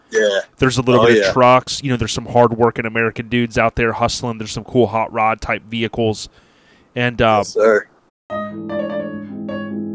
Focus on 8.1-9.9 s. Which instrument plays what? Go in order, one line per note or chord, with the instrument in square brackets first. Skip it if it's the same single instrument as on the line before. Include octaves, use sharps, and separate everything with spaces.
[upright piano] G#2 [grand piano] D#5
[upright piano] E3 A3 D4
[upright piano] G#2 [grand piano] D5
[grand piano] C#5
[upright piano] E3 A3 D4 [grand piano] D5
[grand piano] C#5
[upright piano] G#2
E3 G#3 C4
[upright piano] G#2 [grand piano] C#5
[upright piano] E3 G#3 C4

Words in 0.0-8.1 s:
Yeah, There's a little Oh, bit yeah. of trucks. You know, there's some hardworking American dudes out there hustling. There's some cool hot rod type vehicles, and uh, yes, sir.